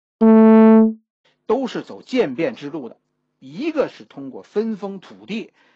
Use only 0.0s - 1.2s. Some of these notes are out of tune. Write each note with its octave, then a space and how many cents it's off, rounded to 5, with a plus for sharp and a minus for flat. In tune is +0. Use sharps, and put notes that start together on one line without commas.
A3 +10